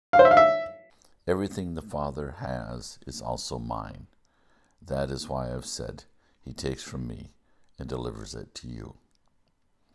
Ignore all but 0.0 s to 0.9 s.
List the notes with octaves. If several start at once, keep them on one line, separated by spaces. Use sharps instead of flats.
F5
C5
E5
F5
E5